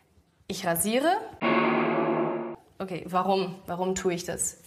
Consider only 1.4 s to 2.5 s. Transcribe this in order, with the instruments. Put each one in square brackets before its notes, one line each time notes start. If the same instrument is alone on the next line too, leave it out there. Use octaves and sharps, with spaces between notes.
[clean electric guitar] D#3 E3 A#3 F4 F#4 C#5